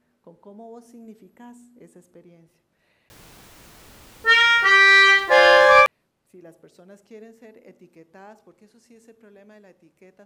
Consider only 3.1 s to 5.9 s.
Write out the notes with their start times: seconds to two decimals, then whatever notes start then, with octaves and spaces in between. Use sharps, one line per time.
4.27 A#4
4.64 G4
5.30 F4 C5 D5 G#5
5.70 D6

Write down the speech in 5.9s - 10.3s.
Si las personas quieren ser etiquetadas, porque eso sí es el problema de la etiqueta